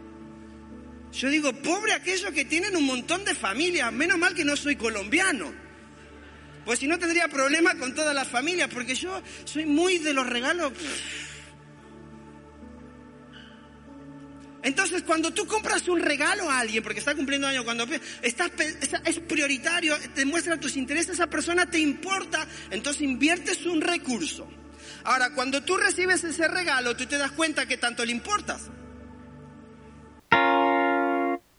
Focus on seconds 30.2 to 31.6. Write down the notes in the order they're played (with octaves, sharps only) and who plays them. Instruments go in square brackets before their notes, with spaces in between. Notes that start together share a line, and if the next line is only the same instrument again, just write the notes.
[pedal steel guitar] C#4 F4 A#4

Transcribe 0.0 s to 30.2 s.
Yo digo, pobre aquellos que tienen un montón de familias, menos mal que no soy colombiano. Pues si no tendría problema con todas las familias, porque yo soy muy de los regalos. Entonces, cuando tú compras un regalo a alguien, porque está cumpliendo año, cuando estás, es prioritario, demuestra tus intereses, esa persona te importa, entonces inviertes un recurso. Ahora, cuando tú recibes ese regalo, tú te das cuenta que tanto le importas.